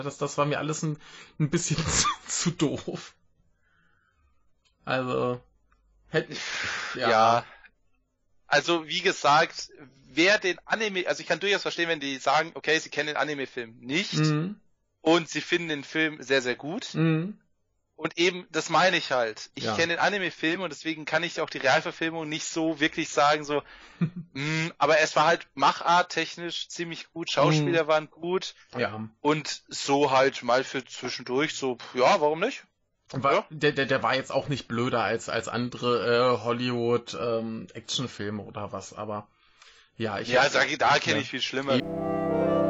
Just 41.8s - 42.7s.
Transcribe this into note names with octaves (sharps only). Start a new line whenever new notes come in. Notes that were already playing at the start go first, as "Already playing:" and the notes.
Already playing: G2 E3
G4
A#4
C5
D5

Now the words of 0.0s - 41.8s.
Das, das war mir alles ein, ein bisschen zu, zu doof. Also, hätten, ja, ja. Also, wie gesagt, wer den Anime, also ich kann durchaus verstehen, wenn die sagen, okay, sie kennen den Anime-Film nicht Mhm. und sie finden den Film sehr, sehr gut. Mhm. Und eben, das meine ich halt. Ich Ja. kenne den Anime-Film und deswegen kann ich auch die Realverfilmung nicht so wirklich sagen, so, mm, aber es war halt macharttechnisch ziemlich gut, Mhm. Schauspieler waren gut Ja. und so halt mal für zwischendurch so, ja, warum nicht? War, Ja. der, der, der war jetzt auch nicht blöder als, als andere äh, Hollywood-Actionfilme oder was, aber ja, ich Ja, ich, da kenne ich viel Schlimmeres.